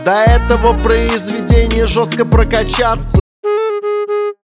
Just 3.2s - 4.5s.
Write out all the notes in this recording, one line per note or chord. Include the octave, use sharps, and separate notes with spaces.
G#4
A4
G#4
G#4
G#4